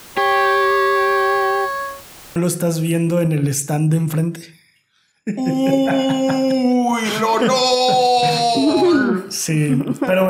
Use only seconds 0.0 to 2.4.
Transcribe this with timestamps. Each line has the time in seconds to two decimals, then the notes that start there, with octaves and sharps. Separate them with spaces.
0.17 G4 C#5